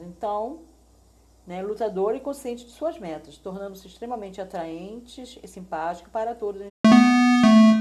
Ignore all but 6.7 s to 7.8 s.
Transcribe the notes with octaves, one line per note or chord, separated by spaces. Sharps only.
A3
B3
A3